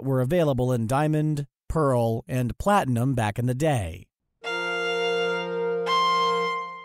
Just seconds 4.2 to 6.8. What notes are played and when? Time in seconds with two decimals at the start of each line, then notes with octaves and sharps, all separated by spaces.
4.44 F3 A#4 F5
5.86 C6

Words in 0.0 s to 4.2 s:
were available in Diamond, Pearl, and Platinum back in the day.